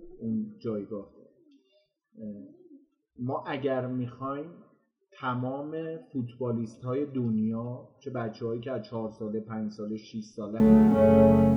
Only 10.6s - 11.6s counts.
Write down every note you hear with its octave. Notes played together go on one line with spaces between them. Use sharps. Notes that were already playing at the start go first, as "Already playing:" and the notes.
Already playing: D2 C#3 F#3 A3
F#1 F#2 C#3 A3 C#4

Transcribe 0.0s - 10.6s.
اون جایگاه. ما اگر می‌خوایم تمام فوتبالیست های دنیا چه بچه هایی که از چهار ساله پنج ساله 6 ساله